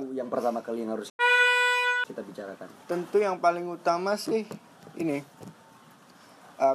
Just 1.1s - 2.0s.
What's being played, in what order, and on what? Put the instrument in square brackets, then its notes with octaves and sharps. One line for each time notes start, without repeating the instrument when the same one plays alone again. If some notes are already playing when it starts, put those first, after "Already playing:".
[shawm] B4